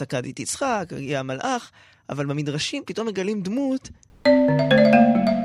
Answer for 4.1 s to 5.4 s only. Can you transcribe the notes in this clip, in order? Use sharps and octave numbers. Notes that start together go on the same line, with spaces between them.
C4 D5
D3
E5
A3 C5
D5
E5
A#3 F5
G3
E5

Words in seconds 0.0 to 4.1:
עקד את יצחק, הגיע המלאך, אבל במדרשים פתאום מגלים דמות